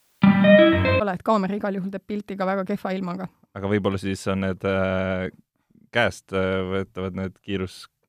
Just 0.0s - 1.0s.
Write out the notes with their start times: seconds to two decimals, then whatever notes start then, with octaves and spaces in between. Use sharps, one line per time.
0.23 G3
0.44 D#5
0.59 E4
0.72 F#2
0.85 C5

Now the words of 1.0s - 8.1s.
ole, et kaamera igal juhul teeb pilti ka väga kehva ilmaga. aga võib-olla siis on need äh, käest äh, võetavad need kiirus